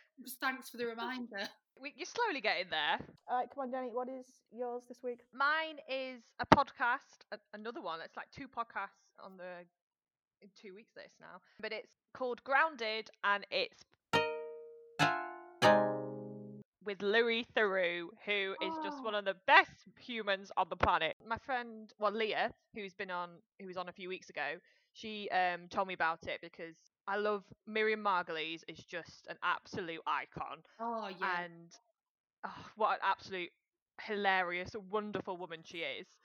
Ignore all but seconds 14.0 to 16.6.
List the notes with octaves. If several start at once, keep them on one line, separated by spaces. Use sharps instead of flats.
A#4 D#5
F4 E5 F#5 G#5 A5
C3 G#3 D#4 D5 G#5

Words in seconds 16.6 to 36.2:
with Louis Theroux, who is just Oh. one of the best humans on the planet. My friend, well, Leah, who's been on, who was on a few weeks ago, she um told me about it because I love Miriam Margolyes is just an absolute icon, Oh yeah. and oh, what an absolute hilarious, wonderful woman she is.